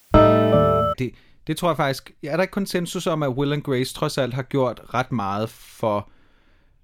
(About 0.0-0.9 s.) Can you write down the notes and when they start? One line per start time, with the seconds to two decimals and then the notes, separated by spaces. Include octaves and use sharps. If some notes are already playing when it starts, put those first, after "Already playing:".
0.14 A2 G3 A3 D#4 E6
0.53 D#2 D5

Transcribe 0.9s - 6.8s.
det, det tror jeg faktisk, ja, er der ikke konsensus om, at Will and Grace trods alt har gjort ret meget for